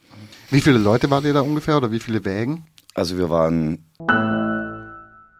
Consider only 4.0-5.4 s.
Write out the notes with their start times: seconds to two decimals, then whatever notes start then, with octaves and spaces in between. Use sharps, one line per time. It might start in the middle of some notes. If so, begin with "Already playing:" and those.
Already playing: E3
4.08 A2 E6 F#6
4.31 A1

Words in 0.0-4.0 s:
Wie viele Leute wart ihr da ungefähr oder wie viele Wägen? Also wir waren